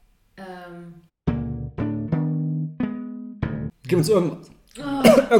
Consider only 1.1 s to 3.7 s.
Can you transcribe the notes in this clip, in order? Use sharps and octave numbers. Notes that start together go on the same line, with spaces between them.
C#2 A#2 D3 A#3
D1 A2 D4
D#3 B3 D4
G#3 B3
D#1 D2 G#2 C3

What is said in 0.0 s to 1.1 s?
Ähm,